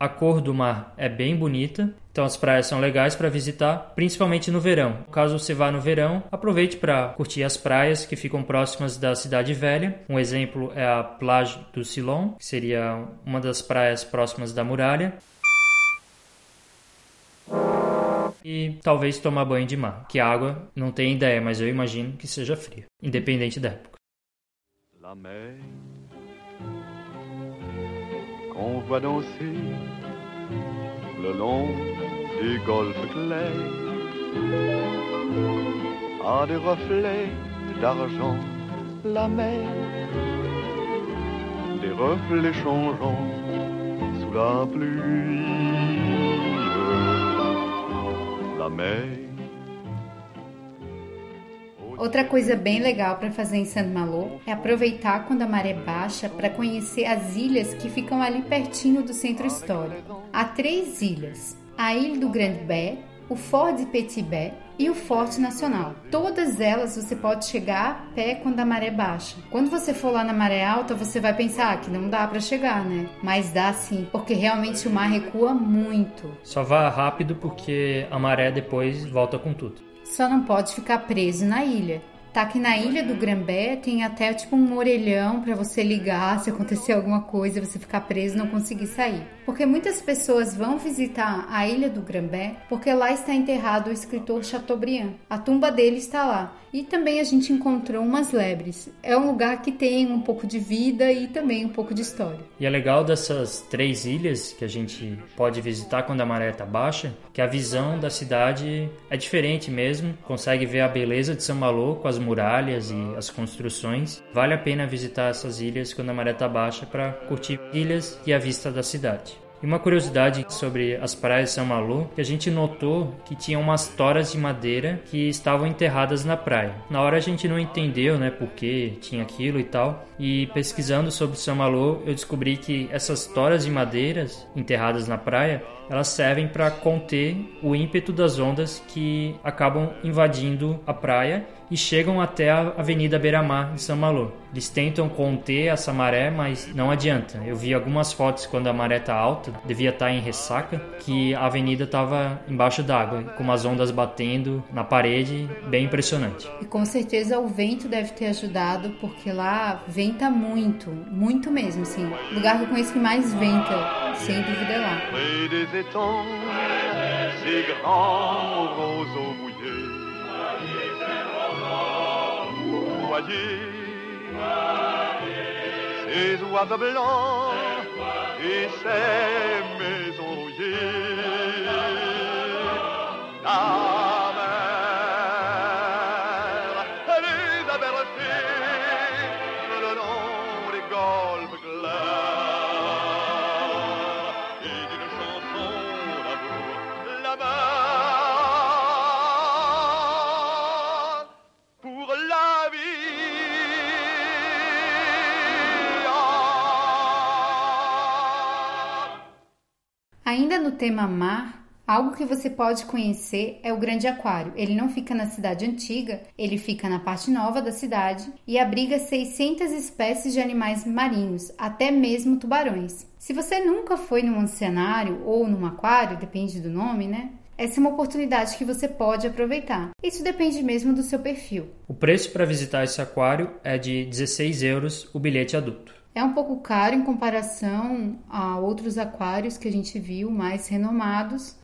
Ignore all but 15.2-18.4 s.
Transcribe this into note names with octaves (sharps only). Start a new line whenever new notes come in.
D6
E3 F3 G3 G#3 A#3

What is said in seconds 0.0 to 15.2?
A cor do mar é bem bonita, então as praias são legais para visitar, principalmente no verão. Caso você vá no verão, aproveite para curtir as praias que ficam próximas da cidade velha. Um exemplo é a Plage do Silon, que seria uma das praias próximas da muralha,